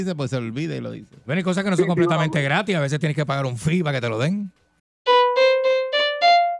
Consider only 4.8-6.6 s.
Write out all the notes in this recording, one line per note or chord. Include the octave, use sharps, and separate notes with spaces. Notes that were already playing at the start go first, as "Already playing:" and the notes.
B4
C5
C5
D5
F5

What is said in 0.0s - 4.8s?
dice, pues se olvida y lo dice. Bueno, hay cosas que no son Sí, sí, completamente gratis. A veces tienes que pagar un fee para que te lo den.